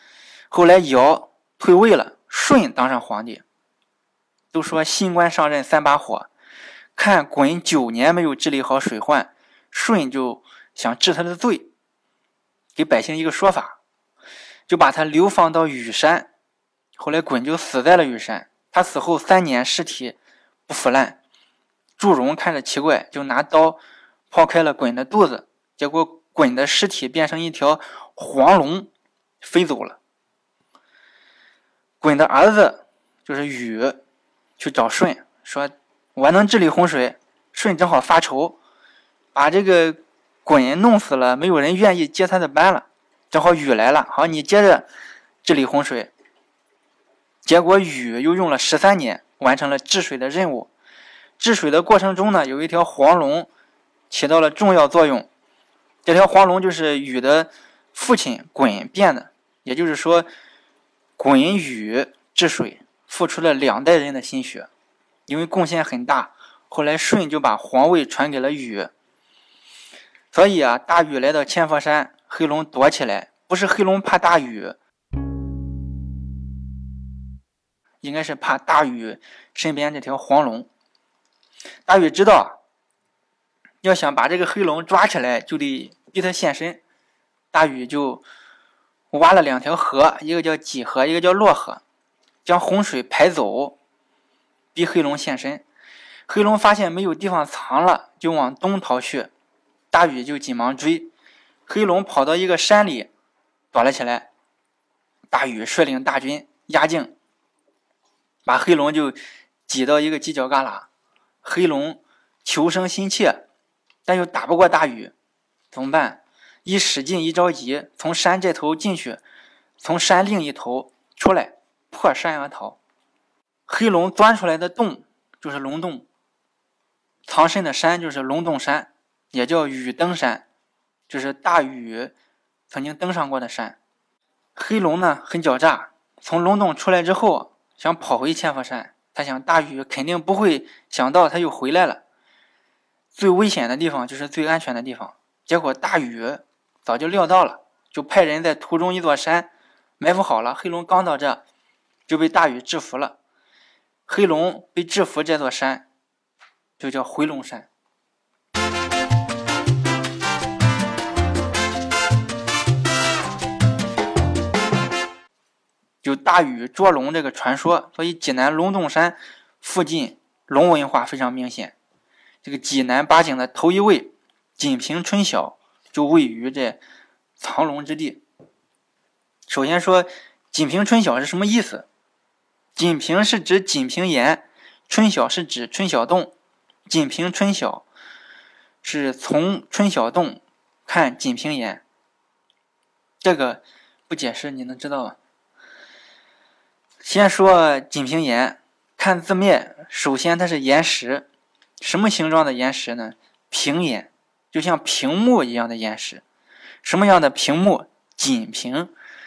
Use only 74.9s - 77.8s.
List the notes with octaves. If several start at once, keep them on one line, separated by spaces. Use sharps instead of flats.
C2 C#4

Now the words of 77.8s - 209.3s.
应该是怕大禹身边这条黄龙。大禹知道，要想把这个黑龙抓起来，就得逼他现身。大禹就挖了两条河，一个叫济河，一个叫洛河，将洪水排走，逼黑龙现身。黑龙发现没有地方藏了，就往东逃去。大禹就急忙追，黑龙跑到一个山里。躲了起来，大禹率领大军压境，把黑龙就挤到一个犄角旮旯。黑龙求生心切，但又打不过大禹，怎么办？一使劲，一着急，从山这头进去，从山另一头出来，破山而逃。黑龙钻出来的洞就是龙洞，藏身的山就是龙洞山，也叫禹登山，就是大禹。曾经登上过的山，黑龙呢很狡诈，从龙洞出来之后想跑回千佛山，他想大禹肯定不会想到他又回来了。最危险的地方就是最安全的地方，结果大禹早就料到了，就派人在途中一座山埋伏好了。黑龙刚到这，就被大禹制服了。黑龙被制服这座山，就叫回龙山。就大禹捉龙这个传说，所以济南龙洞山附近龙文化非常明显。这个济南八景的头一位锦屏春晓就位于这藏龙之地。首先说锦屏春晓是什么意思？锦屏是指锦屏岩，春晓是指春晓洞。锦屏春晓是从春晓洞看锦屏岩，这个不解释你能知道吗？先说锦屏岩，看字面，首先它是岩石，什么形状的岩石呢？平岩，就像屏幕一样的岩石。什么样的屏幕？锦屏，